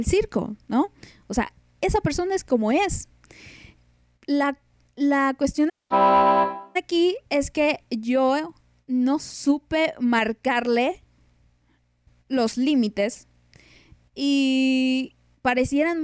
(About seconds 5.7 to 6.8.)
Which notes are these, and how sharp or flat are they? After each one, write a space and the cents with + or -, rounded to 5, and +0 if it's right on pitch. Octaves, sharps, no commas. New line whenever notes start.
G3 +0 C4 +0 E4 +0